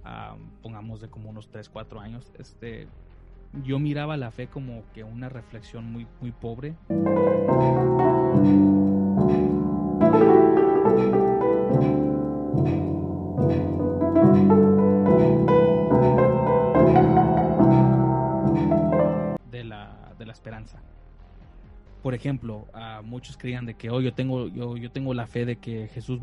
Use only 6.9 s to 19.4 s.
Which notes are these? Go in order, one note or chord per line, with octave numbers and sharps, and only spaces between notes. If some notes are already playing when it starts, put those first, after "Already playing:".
Already playing: A1 G2 E3 D5
C5
B4
C5
D2 C3 E3 C5
F#4
F#4
E4
G1 G2 D3 D4
E1 D2 D3
A1 A2 E3 E4
A4
G4
F#4
G4
G4
C2 B2 A4
G4
B4
D2 D3 C4
F#1 E2 D3
F#1 E2 D3 B3
B3
E4
E4
G1 G2 D3 F#4
A4
B4
E1 D2 C3 E3 B4
B4
E1 D2 C3 B4
C5
B4
E1 D2 C3 E3 C5
F#5
F#5
F#5
C2 C3 E3
E1 E2 D3
E5
C5
D5